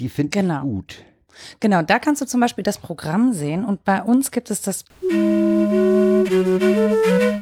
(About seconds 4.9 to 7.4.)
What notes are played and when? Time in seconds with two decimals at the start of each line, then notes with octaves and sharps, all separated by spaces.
5.03 F#4
5.10 G#3 E4
5.71 F#4
6.25 G#3
6.30 F#3 F#4
6.45 F#4
6.60 G#3 F#4
6.75 A4
6.90 A4
7.04 F#3
7.10 B4
7.20 G#3